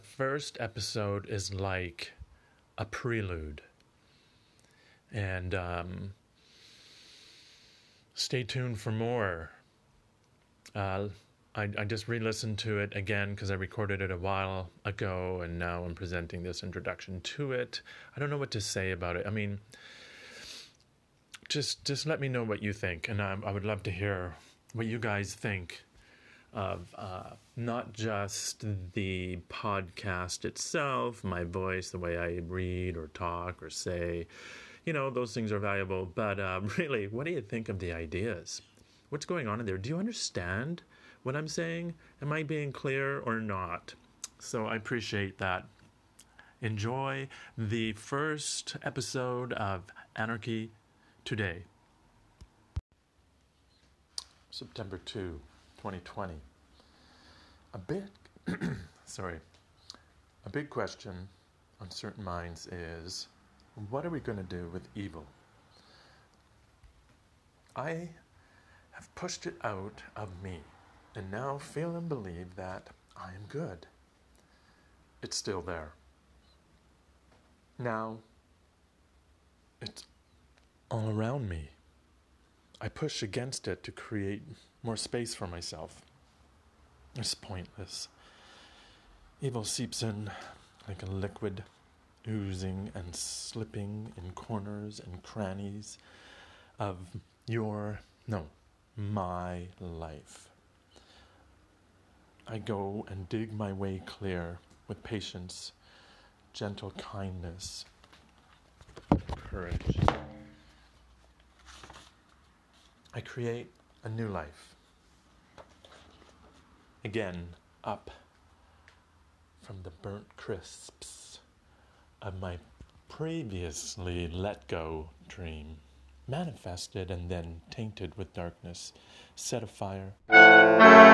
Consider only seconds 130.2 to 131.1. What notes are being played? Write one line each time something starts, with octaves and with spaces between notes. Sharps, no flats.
A2 F3 A3 F#5
F#2 C#3 F#3 A3